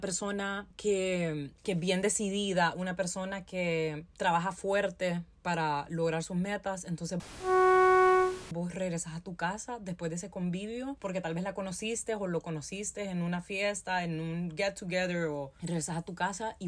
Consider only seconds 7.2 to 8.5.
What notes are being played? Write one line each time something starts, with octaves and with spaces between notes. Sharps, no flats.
F#4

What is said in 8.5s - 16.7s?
vos regresas a tu casa después de ese convivio, porque tal vez la conociste o lo conociste en una fiesta, en un get together o regresas a tu casa y